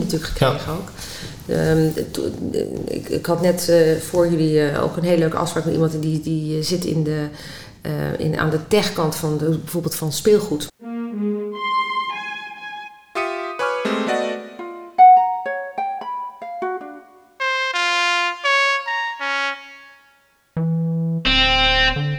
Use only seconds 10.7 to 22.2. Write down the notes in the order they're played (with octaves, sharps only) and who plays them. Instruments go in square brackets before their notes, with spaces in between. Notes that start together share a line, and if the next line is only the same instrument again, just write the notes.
[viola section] A#3
G#3
C6
G#5
G#5
[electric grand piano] F4 G4 E5 D#6 C#7 D#7
B4 C#5 G#5 C#6 D6 F6
G#3 A3 C4 G4
A3 B3 F#4 D5 D#5 F#5
[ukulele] F4
F#5
A#5
C#5
G5
B5
F5
F#4
D4
[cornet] C5
F4
C#5
A#5
C#4
[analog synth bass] E3
[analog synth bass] D1 [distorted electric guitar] C4
[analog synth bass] D3